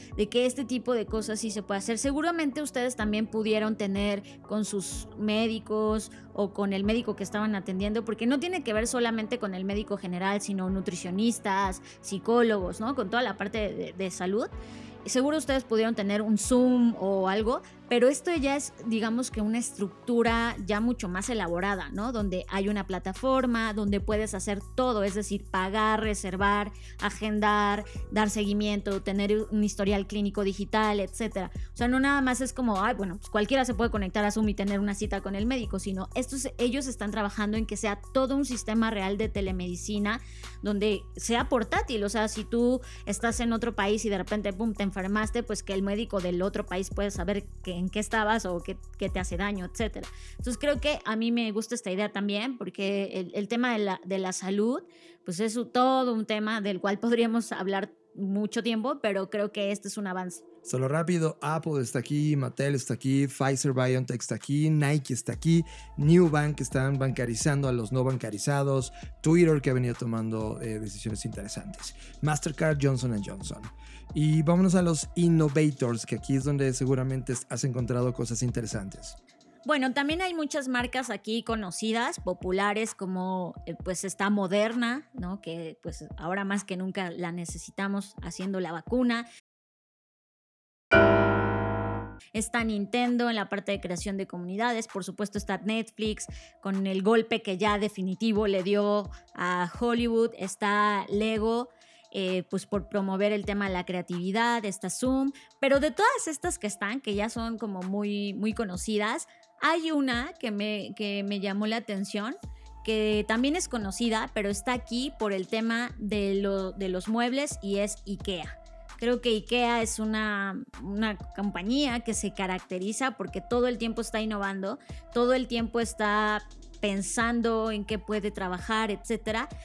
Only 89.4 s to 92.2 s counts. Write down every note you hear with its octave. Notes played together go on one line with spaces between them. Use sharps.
G#1 G3 E4 F6 F#6 D7